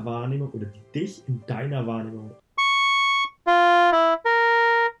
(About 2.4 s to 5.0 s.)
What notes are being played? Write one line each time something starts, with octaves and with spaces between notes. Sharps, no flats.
C#6
F4
E4
A#4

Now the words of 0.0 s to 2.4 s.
Wahrnehmung oder die dich in deiner Wahrnehmung